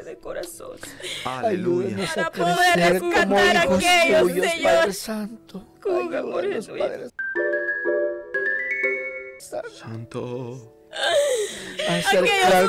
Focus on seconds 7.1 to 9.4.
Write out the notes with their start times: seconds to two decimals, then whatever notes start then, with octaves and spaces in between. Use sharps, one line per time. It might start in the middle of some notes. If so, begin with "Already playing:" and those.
7.19 G6
7.35 F4 G#4 B4 D5 A6
7.53 G#6
7.68 G#6
7.85 F4 G#4 B4 D5
8.34 G4 C5 G#6
8.46 A6
8.59 B6
8.71 C#7
8.83 G4 C5 C#7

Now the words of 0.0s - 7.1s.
de corazón. Aleluya. Ayúdanos Para poder rescatar a aquellos, tuyos, Señor. Santo. Padre